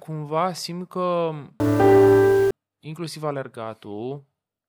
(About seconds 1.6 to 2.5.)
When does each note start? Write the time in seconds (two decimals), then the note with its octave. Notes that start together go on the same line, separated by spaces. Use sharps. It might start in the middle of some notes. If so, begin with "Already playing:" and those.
Already playing: A2 A3 D4
1.80 G4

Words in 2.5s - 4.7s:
inclusiv alergatul,